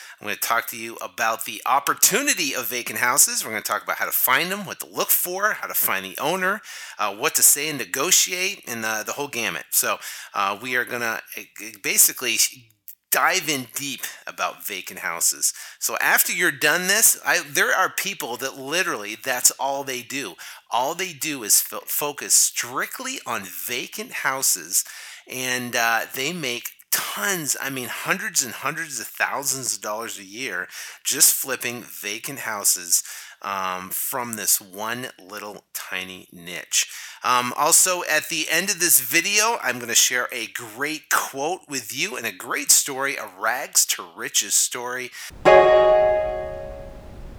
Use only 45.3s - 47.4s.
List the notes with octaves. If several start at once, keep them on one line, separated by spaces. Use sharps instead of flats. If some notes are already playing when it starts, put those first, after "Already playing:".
F#4 G#4 C#5 D#5